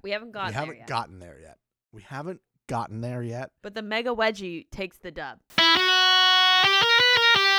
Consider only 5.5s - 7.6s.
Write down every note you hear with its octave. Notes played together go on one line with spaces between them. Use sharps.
E4
F#4
G4
A#4
B4
A#4
G4